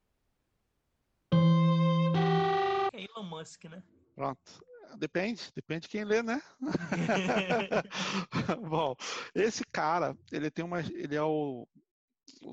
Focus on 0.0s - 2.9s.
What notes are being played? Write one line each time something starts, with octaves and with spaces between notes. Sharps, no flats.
E3 C5
F#4 G4